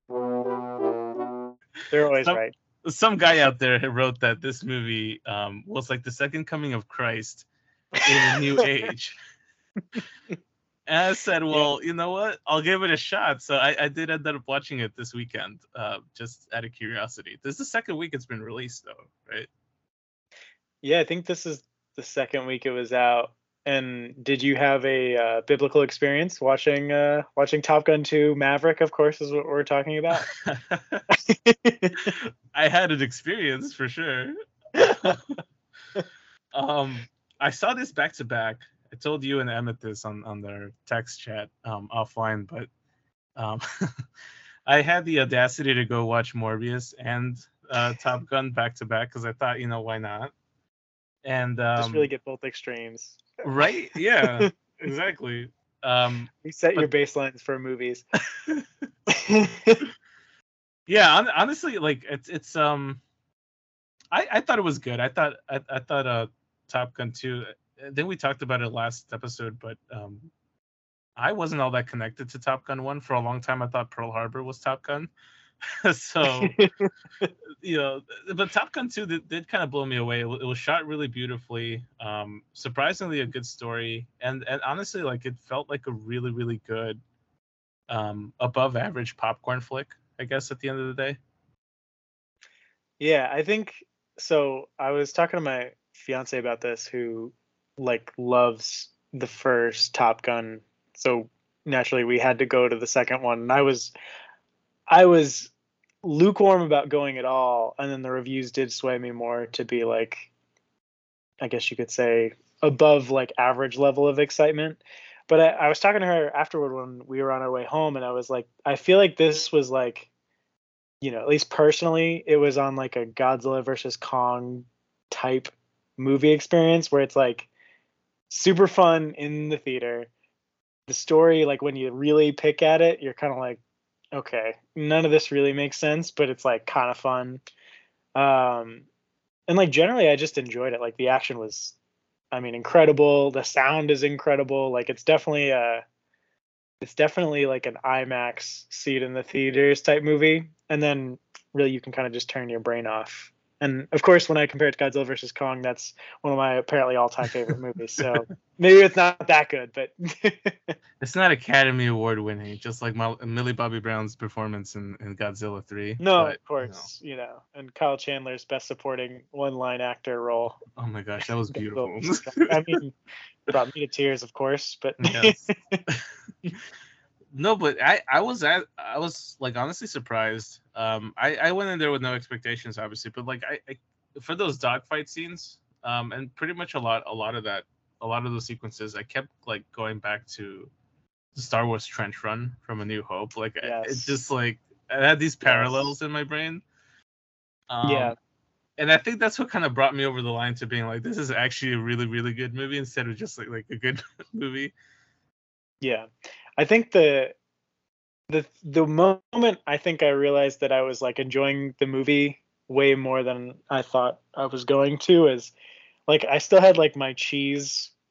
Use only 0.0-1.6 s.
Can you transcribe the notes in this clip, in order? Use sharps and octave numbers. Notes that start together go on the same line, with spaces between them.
B2
B2 G4 B4
A#2 E4 G4
B2 D4 F#4